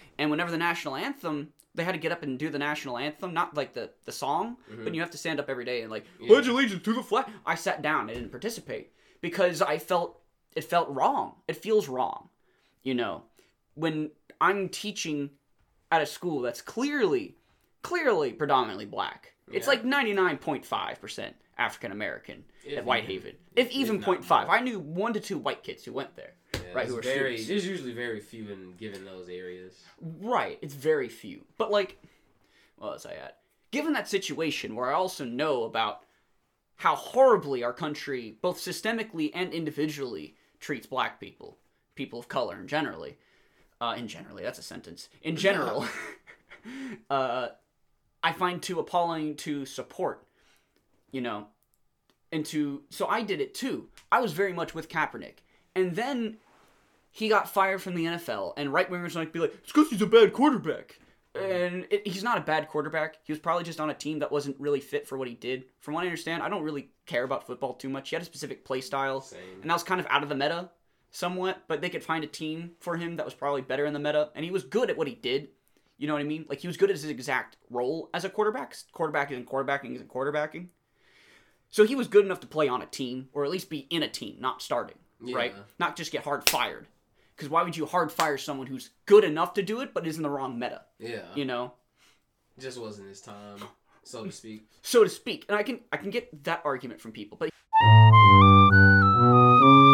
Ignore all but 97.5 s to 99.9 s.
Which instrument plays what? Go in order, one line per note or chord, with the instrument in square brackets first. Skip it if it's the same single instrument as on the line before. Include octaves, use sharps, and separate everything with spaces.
[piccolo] A5
[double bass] A2 [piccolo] A#5
[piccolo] C6
[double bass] G2
[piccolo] D6
[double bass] G2 [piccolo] F#6
[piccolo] E6
[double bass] B2
[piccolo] D#6
[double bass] C#3 [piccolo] D6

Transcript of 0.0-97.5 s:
And whenever the national anthem, they had to get up and do the national anthem, not like the the song, but mm-hmm. you have to stand up every day and like pledge allegiance to the flag. I sat down, I didn't participate because I felt it felt wrong. It feels wrong, you know, when I'm teaching at a school that's clearly clearly predominantly black. It's Yeah. like 99.5% African American If at Whitehaven. If even not 0.5. I knew one to two white kids who went there. Yeah, right, who are very, students. There's usually very few in given those areas. Right, it's very few. But like what was I at? Given that situation where I also know about how horribly our country, both systemically and individually, treats black people, people of color in generally. Uh, in generally, that's a sentence. In general, uh, I find too appalling to support. You know, and to so I did it too. I was very much with Kaepernick, and then he got fired from the NFL, and right wingers like be like, "It's because he's a bad quarterback." And it, he's not a bad quarterback. He was probably just on a team that wasn't really fit for what he did. From what I understand, I don't really care about football too much. He had a specific play style, Same. and that was kind of out of the meta somewhat. But they could find a team for him that was probably better in the meta, and he was good at what he did. You know what I mean? Like he was good at his exact role as a quarterback. Quarterback isn't quarterbacking isn't quarterbacking. So he was good enough to play on a team, or at least be in a team, not starting, right? Not just get hard fired. Because why would you hard fire someone who's good enough to do it, but is in the wrong meta? Yeah. You know, Just wasn't his time, so to speak. so to speak. And I can I can get that argument from people, but